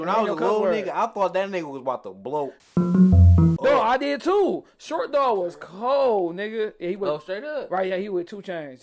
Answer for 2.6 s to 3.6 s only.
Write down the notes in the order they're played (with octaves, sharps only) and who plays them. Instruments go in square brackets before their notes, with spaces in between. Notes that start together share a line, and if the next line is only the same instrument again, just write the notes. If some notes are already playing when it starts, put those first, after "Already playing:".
[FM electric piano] F3
F#3
F2
E3